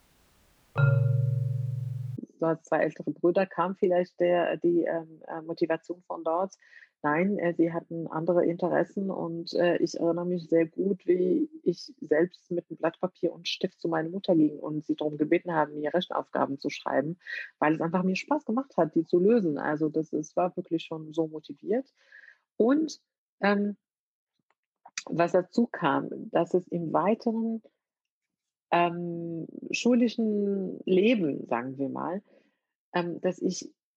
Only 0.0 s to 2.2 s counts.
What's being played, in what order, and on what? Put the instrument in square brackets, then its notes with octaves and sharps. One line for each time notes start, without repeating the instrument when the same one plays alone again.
[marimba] A#2 C#3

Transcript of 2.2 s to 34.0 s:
Hast zwei ältere Brüder, kam vielleicht der, die ähm, äh, Motivation von dort? Nein, äh, sie hatten andere Interessen und äh, ich erinnere mich sehr gut, wie ich selbst mit einem Blatt Papier und Stift zu meiner Mutter ging und sie darum gebeten haben, mir Rechenaufgaben zu schreiben, weil es einfach mir Spaß gemacht hat, die zu lösen. Also das ist, war wirklich schon so motiviert. Und ähm, was dazu kam, dass es im Weiteren ähm, schulischen Leben, sagen wir mal, ähm, dass ich